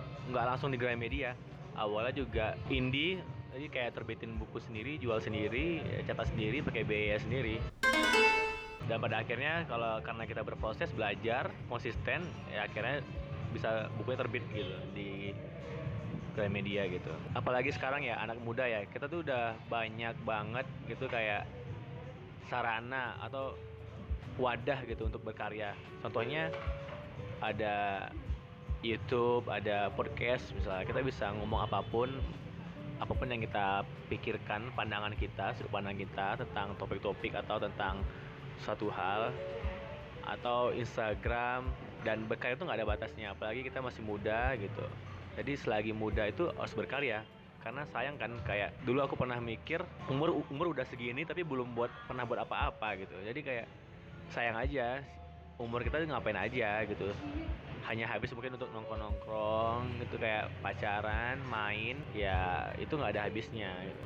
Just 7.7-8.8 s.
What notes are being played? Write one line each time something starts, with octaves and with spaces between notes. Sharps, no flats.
C5
D#4
B4
A4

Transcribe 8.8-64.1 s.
Dan pada akhirnya kalau karena kita berproses belajar konsisten ya akhirnya bisa bukunya terbit gitu di Gramedia gitu. Apalagi sekarang ya anak muda ya, kita tuh udah banyak banget gitu kayak sarana atau wadah gitu untuk berkarya. Contohnya ada YouTube, ada podcast misalnya kita bisa ngomong apa pun apa pun yang kita pikirkan, pandangan kita, sudut pandang kita tentang topik-topik atau tentang suatu hal atau Instagram dan berkarya itu nggak ada batasnya apalagi kita masih muda gitu jadi selagi muda itu harus berkarya karena sayang kan kayak dulu aku pernah mikir umur umur udah segini tapi belum buat pernah buat apa-apa gitu. Jadi kayak sayang aja umur kita tuh ngapain aja gitu. Hanya habis mungkin untuk nongkrong-nongkrong gitu kayak pacaran main ya itu nggak ada habisnya.